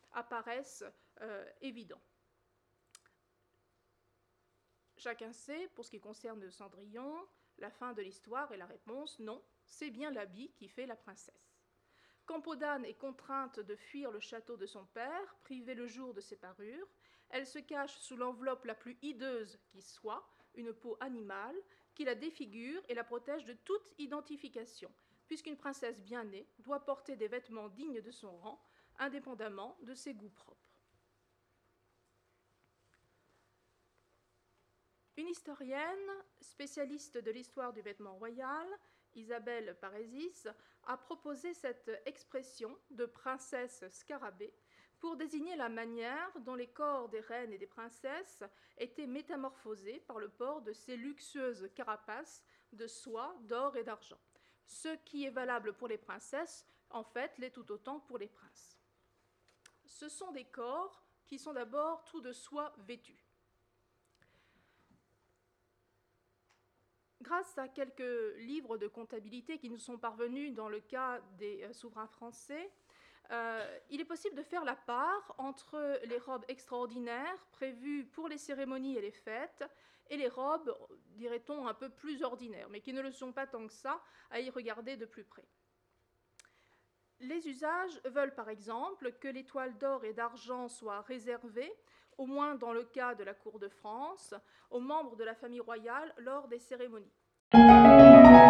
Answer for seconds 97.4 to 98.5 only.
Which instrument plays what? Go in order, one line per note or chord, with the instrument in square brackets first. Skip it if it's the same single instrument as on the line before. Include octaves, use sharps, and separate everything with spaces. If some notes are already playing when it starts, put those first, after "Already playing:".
[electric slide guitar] A#3 [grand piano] G#5
[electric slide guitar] G#4 [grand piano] F#5
[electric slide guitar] C#4 [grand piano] E5
[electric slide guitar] B2 [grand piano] E5
[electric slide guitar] B2 [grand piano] D#5
[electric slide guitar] B3 [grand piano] A#5
[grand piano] G#5